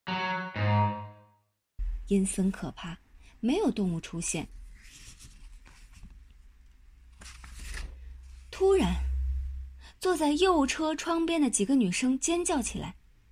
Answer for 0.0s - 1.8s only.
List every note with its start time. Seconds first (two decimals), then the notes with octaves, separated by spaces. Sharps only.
0.08 F#3
0.56 G#2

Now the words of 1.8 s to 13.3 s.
阴森可怕，没有动物出现。突然，坐在右车窗边的几个女生尖叫起来